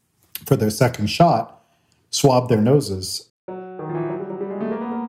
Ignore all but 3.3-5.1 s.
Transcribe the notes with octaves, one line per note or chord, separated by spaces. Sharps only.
F#3
D#3
F3
E3
F#3
G3
F#3
G3
G#3
A3
A#3
B3
A#3